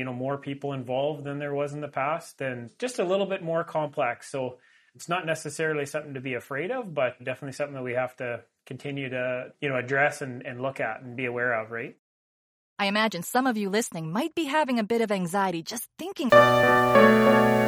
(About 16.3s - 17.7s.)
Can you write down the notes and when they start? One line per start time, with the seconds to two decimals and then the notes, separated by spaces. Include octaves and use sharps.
16.32 B2 D5
16.63 B2
16.95 A3 C#5
17.27 B2 C#5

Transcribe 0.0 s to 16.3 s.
know more people involved than there was in the past, and just a little bit more complex. So it's not necessarily something to be afraid of, but definitely something that we have to continue to you know address and, and look at and be aware of, right? I imagine some of you listening might be having a bit of anxiety just thinking